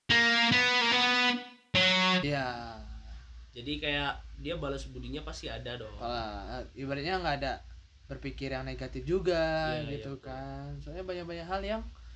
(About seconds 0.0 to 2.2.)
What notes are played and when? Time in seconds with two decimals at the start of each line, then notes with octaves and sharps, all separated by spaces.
0.10 A#3
0.52 B3
0.82 A#3
0.92 B3
1.75 F#3